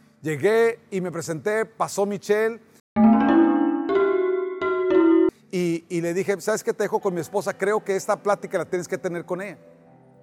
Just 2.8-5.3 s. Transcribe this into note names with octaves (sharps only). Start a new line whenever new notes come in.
A3
B3
C#4
D4
E4
G4
F#4
F#4
E4
F#4